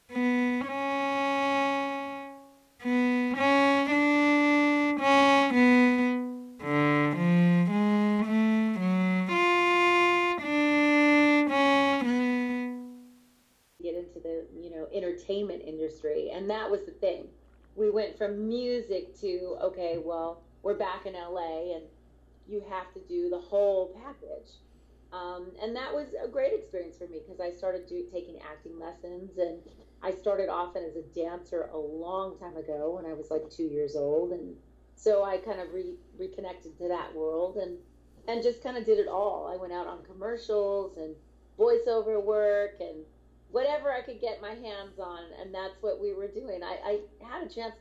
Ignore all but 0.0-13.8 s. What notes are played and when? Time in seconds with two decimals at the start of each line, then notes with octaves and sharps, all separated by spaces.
0.12 B3
0.67 C#4
2.83 B3
3.37 C#4
3.92 D4
5.00 C#4
5.54 B3
6.63 D3
7.17 F3
7.70 G#3
8.25 A3
8.79 F#3
9.33 F4
10.42 D4
11.50 C#4
12.04 B3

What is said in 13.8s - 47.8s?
get into the, you know, entertainment industry. And that was the thing. We went from music to, okay, well, we're back in LA and you have to do the whole package. Um, and that was a great experience for me because I started do, taking acting lessons and I started off as a dancer a long time ago when I was like two years old. And so I kind of re- reconnected to that world and, and just kind of did it all. I went out on commercials and voiceover work and whatever I could get my hands on, and that's what we were doing. I, I had a chance